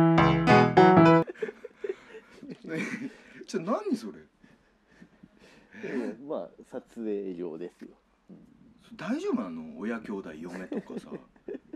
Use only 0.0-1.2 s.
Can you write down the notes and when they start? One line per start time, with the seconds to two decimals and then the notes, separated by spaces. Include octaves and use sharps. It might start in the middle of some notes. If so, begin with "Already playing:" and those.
Already playing: E3 E4
0.18 C#2
0.47 B2 G#3 B3
0.77 E3 F#3 F#4
0.97 E3 E4
1.05 B4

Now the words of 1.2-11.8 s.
ねちょ何それ？でもまあ撮影業ですよ。大丈夫なの？親兄弟嫁とかさ。